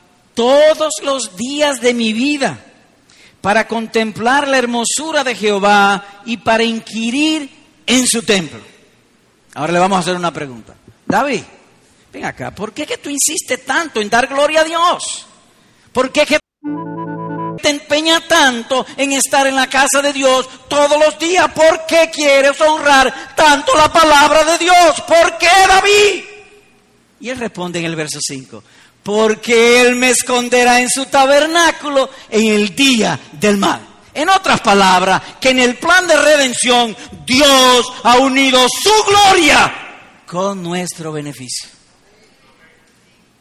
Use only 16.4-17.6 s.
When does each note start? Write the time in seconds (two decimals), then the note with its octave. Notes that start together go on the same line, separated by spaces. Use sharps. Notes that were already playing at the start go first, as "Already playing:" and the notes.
16.64 A2 E3 D4
16.75 E4
16.85 D4
16.96 E4
17.06 D4
17.17 E4
17.27 D4
17.38 E4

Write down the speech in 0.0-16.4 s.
todos los días de mi vida, para contemplar la hermosura de Jehová y para inquirir en su templo. Ahora le vamos a hacer una pregunta. David, ven acá, ¿por qué que tú insistes tanto en dar gloria a Dios? ¿Por qué que